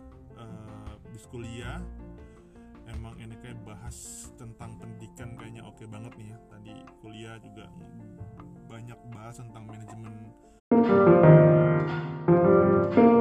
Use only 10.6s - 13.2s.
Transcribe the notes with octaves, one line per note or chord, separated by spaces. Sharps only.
A#3
G3
F3
D#3
F3
G3
G3
A#3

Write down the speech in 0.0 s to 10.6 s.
uh, kuliah emang ini kayak bahas tentang pendidikan kayaknya oke banget nih ya tadi kuliah juga banyak bahas tentang manajemen